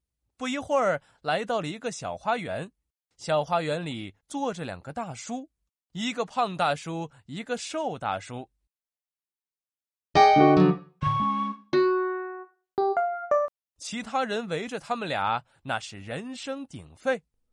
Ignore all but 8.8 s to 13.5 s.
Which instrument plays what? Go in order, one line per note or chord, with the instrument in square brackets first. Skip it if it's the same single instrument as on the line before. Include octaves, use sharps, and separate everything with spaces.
[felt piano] G#4 D6 [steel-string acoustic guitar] D#5 F#5 G5
[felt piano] D3 F#4
[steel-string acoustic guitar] F3 F#3
[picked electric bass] A2 D3 [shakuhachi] C#6
[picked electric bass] G#3 C#4
[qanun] F#4
[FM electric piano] G4
F5
D5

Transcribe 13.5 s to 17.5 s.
其他人围着他们俩，那是人声鼎沸。